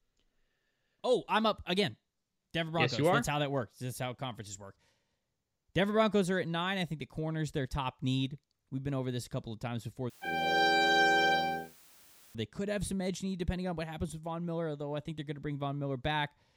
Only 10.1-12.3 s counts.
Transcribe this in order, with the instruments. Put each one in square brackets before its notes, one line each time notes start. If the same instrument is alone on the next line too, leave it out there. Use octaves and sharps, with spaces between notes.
[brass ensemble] E2 F#3 G5